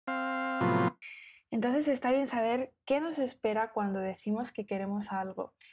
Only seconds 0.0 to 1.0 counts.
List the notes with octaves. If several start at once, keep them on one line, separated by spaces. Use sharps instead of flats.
C4 F5
A2 C3 F3 F#3 B3 F4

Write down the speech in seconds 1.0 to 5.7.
Entonces está bien saber qué nos espera cuando decimos que queremos algo,